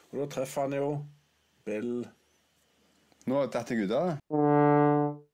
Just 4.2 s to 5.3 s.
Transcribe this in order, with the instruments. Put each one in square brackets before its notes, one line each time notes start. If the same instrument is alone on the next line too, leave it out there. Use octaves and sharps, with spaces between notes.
[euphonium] D3